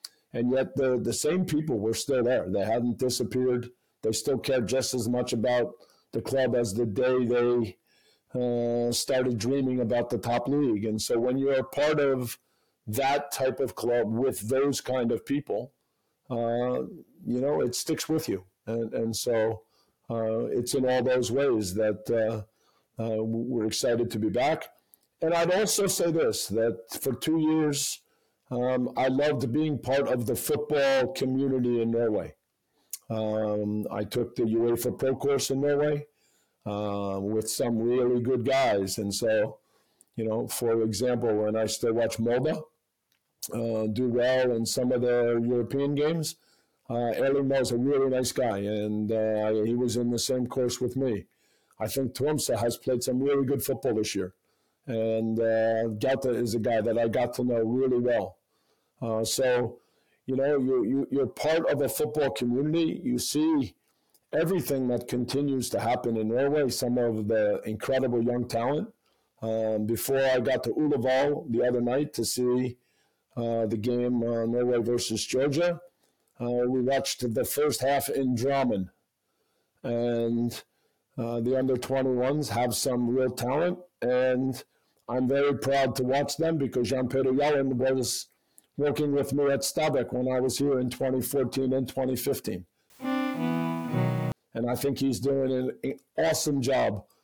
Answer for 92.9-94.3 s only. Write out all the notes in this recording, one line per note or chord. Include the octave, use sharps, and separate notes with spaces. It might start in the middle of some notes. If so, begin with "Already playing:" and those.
C4 D4
E3 B3
B2 D#3 F#3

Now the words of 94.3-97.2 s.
And I think he's doing an awesome job